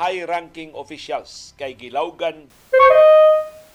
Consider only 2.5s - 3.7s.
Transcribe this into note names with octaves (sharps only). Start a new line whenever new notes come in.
C5
C#6
C5
D#5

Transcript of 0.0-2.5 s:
high-ranking officials kay gilawgan